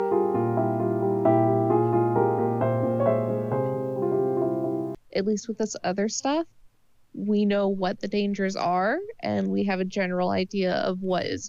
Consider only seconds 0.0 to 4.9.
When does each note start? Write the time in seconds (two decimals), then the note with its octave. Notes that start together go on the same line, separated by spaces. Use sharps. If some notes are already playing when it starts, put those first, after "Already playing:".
Already playing: G3 G4 A#4
0.11 G3 F4 G#4
0.34 A#2 F4
0.57 G3 E4 G4
0.79 G3 F4
1.02 G3
1.25 A#2 E4 G4
1.48 G3
1.70 A#2 F4 G#4
1.92 G#3 F4 G#4
2.16 G#3 G4 A#4
2.38 A#2 G4 A#4
2.61 A#2 C5 E5
2.83 A#2
3.00 C#5
3.06 G#3 C5 E5
3.28 G#3
3.51 C3 G#4 C5
3.74 C3
3.96 G3
4.02 F4
4.12 E4 G4
4.19 C3
4.37 F4
4.41 G3 E4
4.64 G3 E4